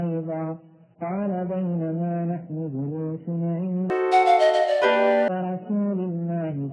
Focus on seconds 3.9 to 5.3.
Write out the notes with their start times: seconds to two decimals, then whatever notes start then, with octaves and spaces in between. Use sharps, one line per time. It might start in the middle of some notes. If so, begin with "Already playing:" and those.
Already playing: D#4 F#4 A4 C5
4.12 F#5
4.26 F5
4.39 D#5
4.54 D#5
4.68 D5
4.82 A#3 D4 G4 B4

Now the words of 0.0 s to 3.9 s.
أيضا قال بينما نحن جلوس عند